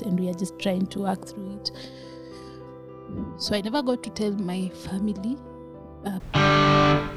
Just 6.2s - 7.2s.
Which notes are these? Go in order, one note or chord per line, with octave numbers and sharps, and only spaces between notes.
D3 G3